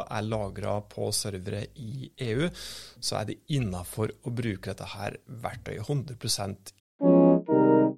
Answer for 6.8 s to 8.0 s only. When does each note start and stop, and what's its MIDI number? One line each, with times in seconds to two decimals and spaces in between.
7.02 7.34 53
7.02 7.34 54
7.02 7.34 56
7.02 7.34 59
7.02 7.34 61
7.02 7.34 63
7.49 7.85 48
7.49 7.85 51
7.49 7.85 55
7.49 7.85 56
7.49 7.85 63
7.49 7.85 70